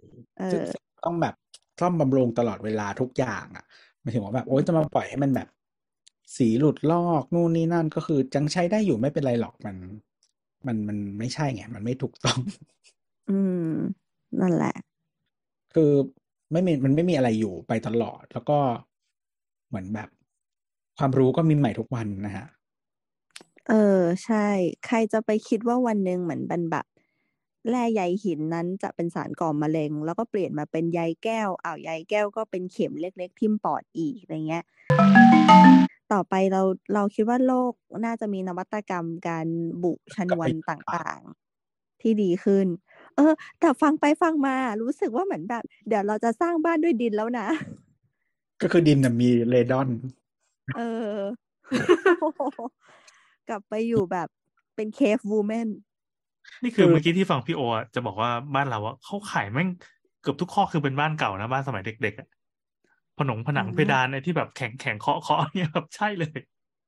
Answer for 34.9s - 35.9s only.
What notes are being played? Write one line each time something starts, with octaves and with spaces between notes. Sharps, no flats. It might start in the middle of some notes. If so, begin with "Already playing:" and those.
Already playing: D3
G3
A#3
D#4
F#3 A5
C4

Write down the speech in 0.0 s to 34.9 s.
เอซึ่งอ ต้องแบบซ่อมบำรุงตลอดเวลาทุกอย่างอะหมายถึงว่าแบบโอ๊ยจะมาปล่อยให้มันแบบสีหลุดลอกนู่นนี่นั่นก็คือจังใช้ได้อยู่ไม่เป็นไรหรอกมันมันมันไม่ใช่ไงมันไม่ถูกต้องอืมนั่นแหละคือไม่มีมันไม่มีอะไรอยู่ไปตลอด แล้วก็เหมือนแบบความรู้ก็มีใหม่ทุกวันนะฮะเออ ใช่ใครจะไปคิดว่าวันหนึ่งเหมือนเป็นแบบแร่ใยหินนั้นจะเป็นสารก่อมะเร็ง แล้วก็เปลี่ยนมาเป็นใยแก้วอ้าวใยแก้วก็เป็นเข็มเล็ก ๆ ทิ่มปอดอีกอะไรเงี้ย